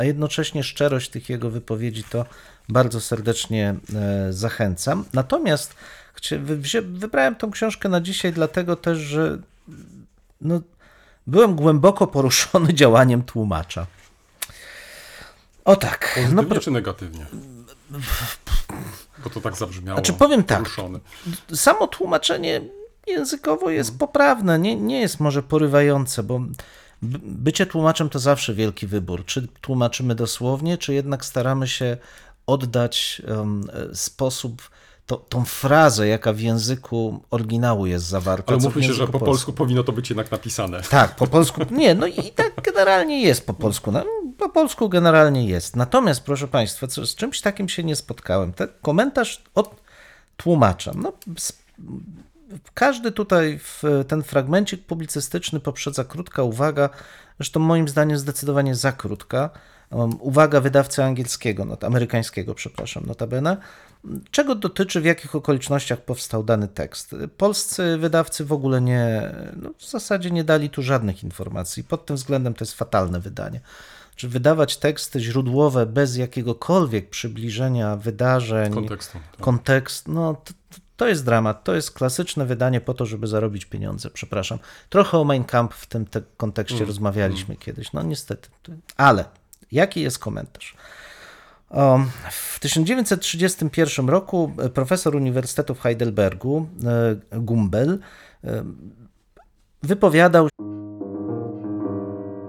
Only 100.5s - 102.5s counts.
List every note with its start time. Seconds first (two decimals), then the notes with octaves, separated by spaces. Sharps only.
100.59 G#2
101.01 G2
101.14 G#2
101.28 A#2
101.43 G#2
101.64 G#2
101.80 G#2
101.84 G2